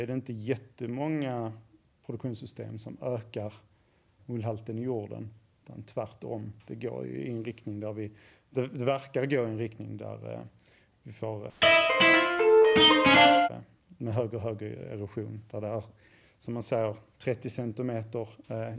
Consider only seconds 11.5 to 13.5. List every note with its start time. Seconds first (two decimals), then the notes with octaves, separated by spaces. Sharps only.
11.63 E4 D#5
11.89 C5
12.02 E4
12.13 F4
12.39 A4
12.64 D#5
12.77 D#4
12.90 C5
13.06 C#4
13.15 D4 F5